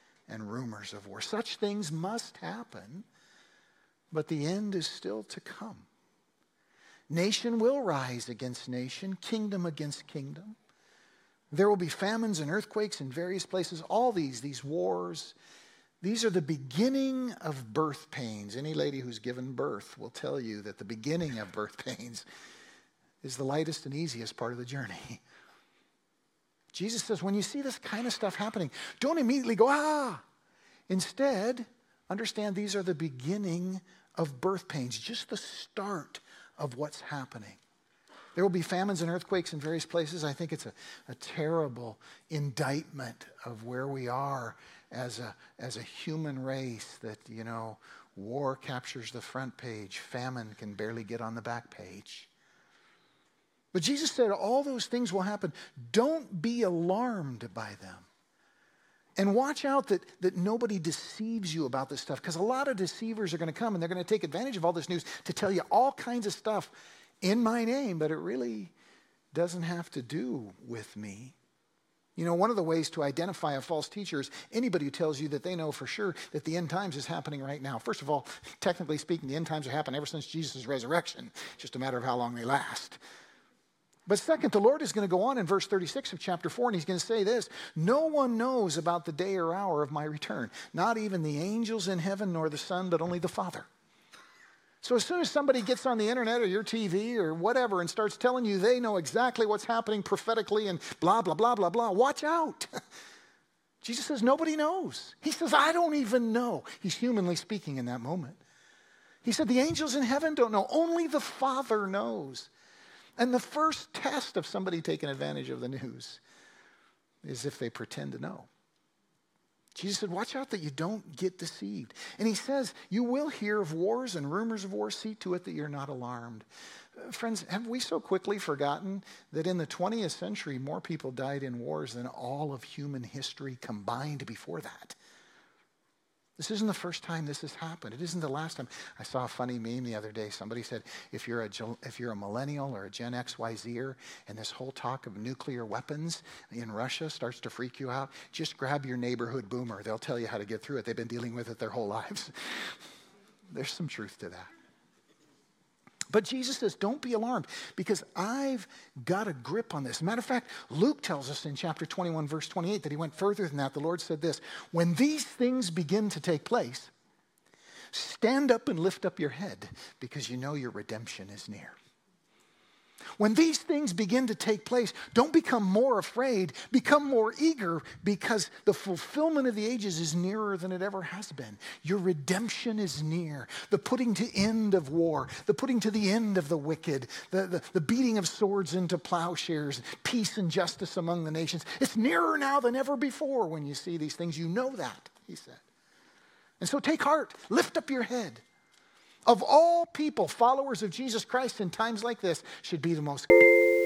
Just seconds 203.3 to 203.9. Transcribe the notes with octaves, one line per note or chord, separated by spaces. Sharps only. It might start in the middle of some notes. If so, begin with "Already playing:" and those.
Already playing: F4 A4 C5 C7
C7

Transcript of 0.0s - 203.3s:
and rumors of war. Such things must happen, but the end is still to come. Nation will rise against nation, kingdom against kingdom. There will be famines and earthquakes in various places. All these, these wars, these are the beginning of birth pains. Any lady who's given birth will tell you that the beginning of birth pains is the lightest and easiest part of the journey. Jesus says, when you see this kind of stuff happening, don't immediately go, ah. Instead, understand these are the beginning of birth pains, just the start of what's happening. There will be famines and earthquakes in various places. I think it's a, a terrible indictment of where we are as a, as a human race that, you know, war captures the front page, famine can barely get on the back page. But Jesus said all those things will happen. Don't be alarmed by them. And watch out that, that nobody deceives you about this stuff, because a lot of deceivers are going to come and they're going to take advantage of all this news to tell you all kinds of stuff in my name, but it really doesn't have to do with me. You know, one of the ways to identify a false teacher is anybody who tells you that they know for sure that the end times is happening right now. First of all, technically speaking, the end times have happened ever since Jesus' resurrection, it's just a matter of how long they last. But second, the Lord is going to go on in verse 36 of chapter 4, and he's going to say this No one knows about the day or hour of my return, not even the angels in heaven, nor the Son, but only the Father. So as soon as somebody gets on the internet or your TV or whatever and starts telling you they know exactly what's happening prophetically and blah, blah, blah, blah, blah, watch out. Jesus says, Nobody knows. He says, I don't even know. He's humanly speaking in that moment. He said, The angels in heaven don't know, only the Father knows. And the first test of somebody taking advantage of the news is if they pretend to know. Jesus said, Watch out that you don't get deceived. And he says, You will hear of wars and rumors of wars. See to it that you're not alarmed. Uh, friends, have we so quickly forgotten that in the 20th century, more people died in wars than all of human history combined before that? This isn't the first time this has happened. It isn't the last time. I saw a funny meme the other day. Somebody said, if you're a, if you're a millennial or a Gen XYZer and this whole talk of nuclear weapons in Russia starts to freak you out, just grab your neighborhood boomer. They'll tell you how to get through it. They've been dealing with it their whole lives. There's some truth to that. But Jesus says, don't be alarmed because I've got a grip on this. Matter of fact, Luke tells us in chapter 21, verse 28, that he went further than that. The Lord said this When these things begin to take place, stand up and lift up your head because you know your redemption is near. When these things begin to take place, don't become more afraid, become more eager because the fulfillment of the ages is nearer than it ever has been. Your redemption is near. The putting to end of war, the putting to the end of the wicked, the, the, the beating of swords into plowshares, peace and justice among the nations. It's nearer now than ever before when you see these things. You know that, he said. And so take heart, lift up your head. Of all people, followers of Jesus Christ in times like this should be the most